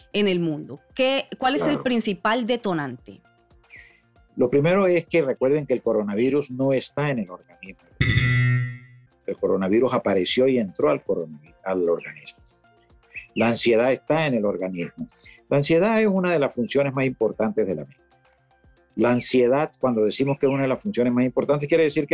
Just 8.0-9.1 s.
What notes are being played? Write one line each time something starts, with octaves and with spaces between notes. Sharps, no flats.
A#2
G#2
B2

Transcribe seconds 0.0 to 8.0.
en el mundo? ¿Qué, ¿Cuál es el principal detonante? Lo primero es que recuerden que el coronavirus no está en el organismo.